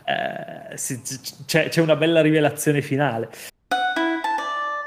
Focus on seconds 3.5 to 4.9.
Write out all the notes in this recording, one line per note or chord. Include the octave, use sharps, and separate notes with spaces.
F#5
E4
A5
D5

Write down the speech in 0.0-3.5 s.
eh, si, c'è, c'è, una bella rivelazione finale.